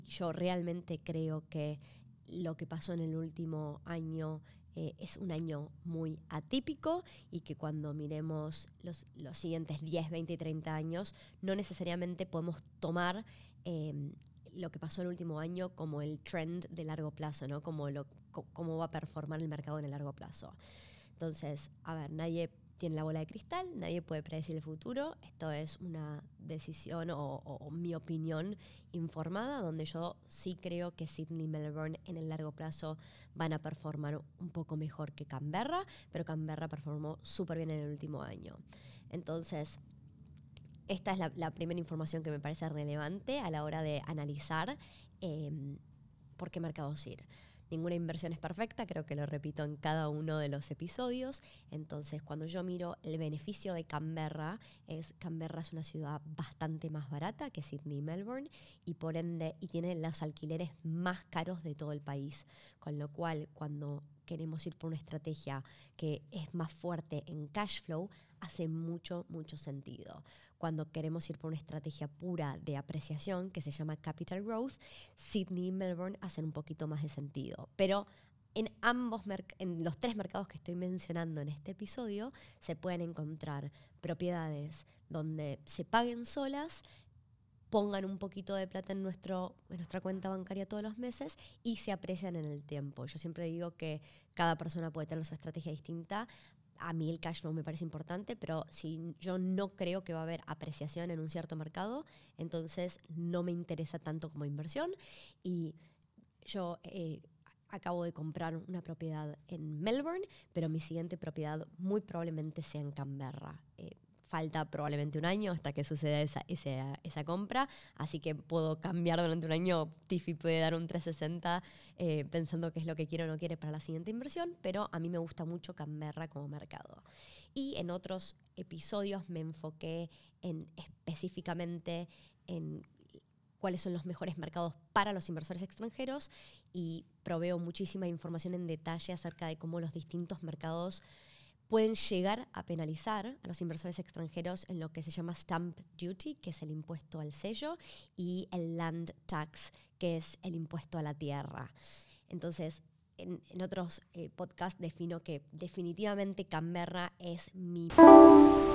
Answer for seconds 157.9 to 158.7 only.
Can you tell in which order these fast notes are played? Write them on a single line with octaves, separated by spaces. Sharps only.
E4 D4 G4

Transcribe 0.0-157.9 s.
yo realmente creo que lo que pasó en el último año eh, es un año muy atípico y que cuando miremos los, siguientes 10, 20 y 30 años, no necesariamente podemos tomar em, lo que pasó el último año como el trend de largo plazo, ¿no? Como lo, cómo va a performar el mercado en el largo plazo. Entonces, a ver, nadie tiene la bola de cristal, nadie puede predecir el futuro. Esto es una decisión o, mi opinión informada, donde yo sí creo que Sydney y Melbourne en el largo plazo van a performar un poco mejor que Canberra, pero Canberra performó súper bien en el último año. Entonces, esta es la, primera información que me parece relevante a la hora de analizar eh, por qué mercados ir. Ninguna inversión es perfecta, creo que lo repito en cada uno de los episodios. Entonces, cuando yo miro el beneficio de Canberra, es Canberra es una ciudad bastante más barata que Sydney y Melbourne y por ende y tiene los alquileres más caros de todo el país, con lo cual cuando queremos ir por una estrategia que es más fuerte en cash flow, hace mucho, mucho sentido. Cuando queremos ir por una estrategia pura de apreciación, que se llama capital growth, Sydney y Melbourne hacen un poquito más de sentido. Pero en ambos, en los tres mercados que estoy mencionando en este episodio, se pueden encontrar propiedades donde se paguen solas, pongan un poquito de plata en, nuestro, en nuestra cuenta bancaria todos los meses y se aprecian en el tiempo. Yo siempre digo que cada persona puede tener su estrategia distinta. A mí el cash flow me parece importante, pero si yo no creo que va a haber apreciación en un cierto mercado, entonces no me interesa tanto como inversión. Y yo eh, acabo de comprar una propiedad en Melbourne, pero mi siguiente propiedad muy probablemente sea en Canberra. Eh, falta probablemente un año hasta que suceda esa, esa, compra, así que puedo cambiar durante un año. Tiffy puede dar un 360 eh, pensando qué es lo que quiere o no quiere para la siguiente inversión, pero a mí me gusta mucho Canberra como mercado. Y en otros episodios me enfoqué en específicamente en cuáles son los mejores mercados para los inversores extranjeros y proveo muchísima información en detalle acerca de cómo los distintos mercados pueden llegar a penalizar a los inversores extranjeros en lo que se llama stamp duty, que es el impuesto al sello, y el land tax, que es el impuesto a la tierra. Entonces, en, otros eh, podcasts defino que definitivamente Canberra es mi